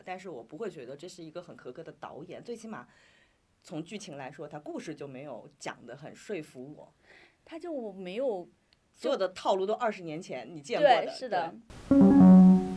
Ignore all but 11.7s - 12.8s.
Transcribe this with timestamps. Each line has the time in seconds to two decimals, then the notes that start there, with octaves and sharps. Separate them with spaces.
11.91 C#4
12.01 G3
12.11 C#4
12.20 F#3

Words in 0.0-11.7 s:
但是我不会觉得这是一个很合格的导演，最起码。从剧情来说，他故事就没有讲得很说服我，他就没有所有的套路都二十年前你见过的，对，是的